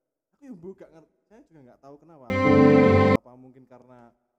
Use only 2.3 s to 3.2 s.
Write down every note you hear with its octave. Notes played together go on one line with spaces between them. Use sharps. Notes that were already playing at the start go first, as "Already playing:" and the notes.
Already playing: G2 C4
D3 A3
G2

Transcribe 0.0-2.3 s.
aku yang gak ngerti saya juga nggak tahu kenapa.